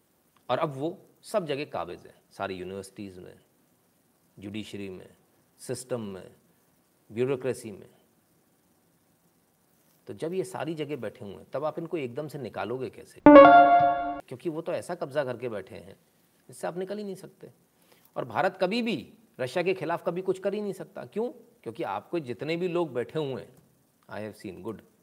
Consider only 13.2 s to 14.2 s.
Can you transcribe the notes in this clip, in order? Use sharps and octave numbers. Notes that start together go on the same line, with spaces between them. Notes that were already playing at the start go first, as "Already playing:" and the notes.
D4
C#5
F5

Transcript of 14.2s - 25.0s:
क्योंकि वो तो ऐसा कब्जा करके बैठे हैं, इससे आप निकल ही नहीं सकते। और भारत कभी भी रशिया के खिलाफ कभी कुछ कर ही नहीं सकता। क्यों? क्योंकि आपको जितने भी लोग बैठे हुए हैं आई हैव सीन गुड